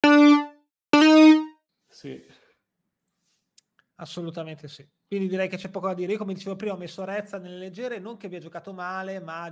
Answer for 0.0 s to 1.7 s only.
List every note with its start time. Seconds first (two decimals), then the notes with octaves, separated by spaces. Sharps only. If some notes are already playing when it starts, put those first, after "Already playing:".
0.04 D4
0.93 D4
1.01 D#4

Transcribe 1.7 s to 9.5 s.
Sì. Assolutamente sì. Quindi direi che c'è poco da dire. Io, come dicevo prima, ho messo Rezza nelle leggere, non che abbia giocato male, ma